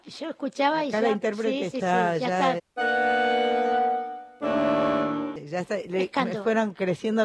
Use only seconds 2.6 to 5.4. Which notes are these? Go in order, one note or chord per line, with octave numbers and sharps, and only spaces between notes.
A#3 B3 D4 F#5
D#2 A2 A3 D4 E5